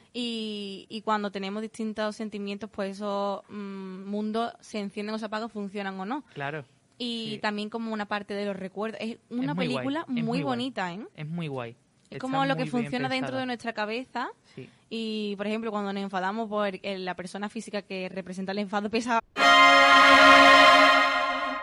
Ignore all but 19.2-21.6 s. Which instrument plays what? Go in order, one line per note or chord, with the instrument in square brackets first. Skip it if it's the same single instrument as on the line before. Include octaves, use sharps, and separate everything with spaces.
[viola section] C#4 D#5 F5 C6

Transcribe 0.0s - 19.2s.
Y, y cuando tenemos distintos sentimientos, pues esos mm, mundos se encienden o se apagan, funcionan o no. Claro. Y Sí. también como una parte de los recuerdos. Es una Es muy película muy, guay. bonita, ¿eh? Es muy guay. Es Está como lo que funciona dentro de nuestra cabeza. Sí. Y, por ejemplo, cuando nos enfadamos por la persona física que representa el enfado, empieza